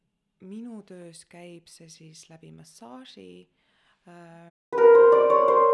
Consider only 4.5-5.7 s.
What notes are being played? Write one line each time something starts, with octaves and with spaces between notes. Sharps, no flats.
B4
A#4
C5
D5
C#5
C5